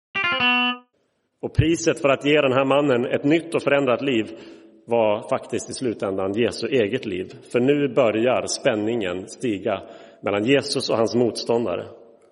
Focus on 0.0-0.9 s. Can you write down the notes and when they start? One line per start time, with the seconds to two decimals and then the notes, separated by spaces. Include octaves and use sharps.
0.16 G4
0.24 F4
0.32 C4
0.40 B3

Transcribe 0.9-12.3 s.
Och priset för att ge den här mannen ett nytt och förändrat liv var faktiskt i slutändan Jesu eget liv. För nu börjar spänningen stiga mellan Jesus och hans motståndare.